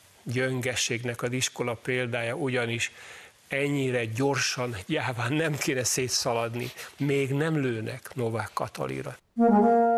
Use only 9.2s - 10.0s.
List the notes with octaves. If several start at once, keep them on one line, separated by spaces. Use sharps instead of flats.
A#3
G#3
A#3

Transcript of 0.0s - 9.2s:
gyöngességnek az iskola példája, ugyanis ennyire gyorsan, jáván nem kéne szétszaladni, még nem lőnek Novák Katalira.